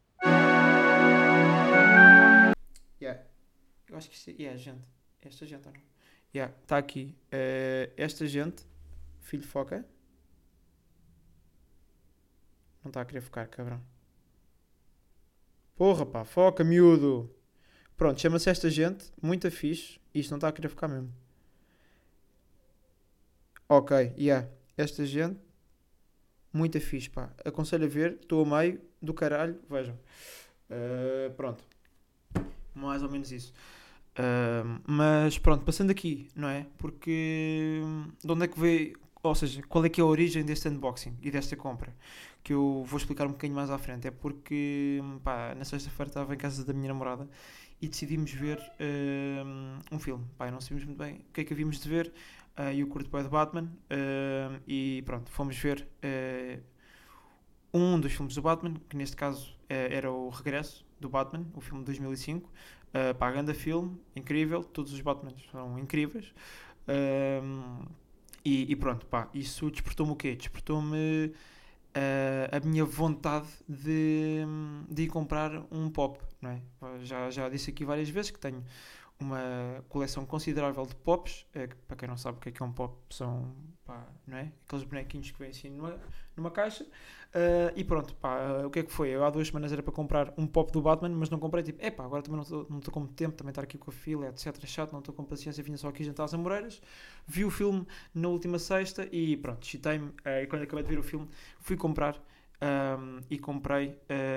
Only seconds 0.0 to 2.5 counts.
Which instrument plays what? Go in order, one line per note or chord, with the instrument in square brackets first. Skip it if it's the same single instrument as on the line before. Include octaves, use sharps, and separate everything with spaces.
[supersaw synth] E3 B3 D4 F#4 C#5 [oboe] F#5
[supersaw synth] F#3 A3 C#4 [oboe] F#5
[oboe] G5
G5